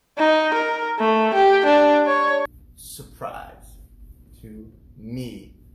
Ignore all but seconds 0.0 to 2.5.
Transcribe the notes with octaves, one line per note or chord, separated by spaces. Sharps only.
D#4
A#4
A3
G4
D4
C#5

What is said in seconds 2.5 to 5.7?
surprise to me,